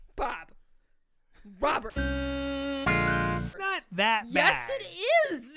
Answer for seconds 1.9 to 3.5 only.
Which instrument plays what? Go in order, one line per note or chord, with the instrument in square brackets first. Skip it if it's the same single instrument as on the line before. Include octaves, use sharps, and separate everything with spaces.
[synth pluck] C2 G6 [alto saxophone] C#4
[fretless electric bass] A#1 D3 [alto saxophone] G#3 [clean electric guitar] F4
[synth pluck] F#6 G6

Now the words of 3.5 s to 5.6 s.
It's not that bad. yes, it is.